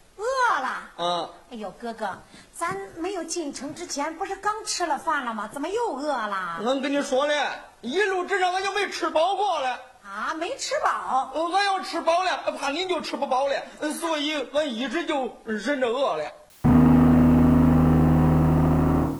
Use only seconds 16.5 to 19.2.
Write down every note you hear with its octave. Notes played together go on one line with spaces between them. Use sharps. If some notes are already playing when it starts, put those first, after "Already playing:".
D#1 D#3 A3 B3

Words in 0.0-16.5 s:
饿了？啊，哎呦，哥哥，咱没有进城之前不是刚吃了饭了吗？怎么又饿了？俺跟你说了，一路之上俺就没吃饱过了。啊，没吃饱。呃俺要吃饱了，怕您就吃不饱了，呃所以俺一直就忍着饿了。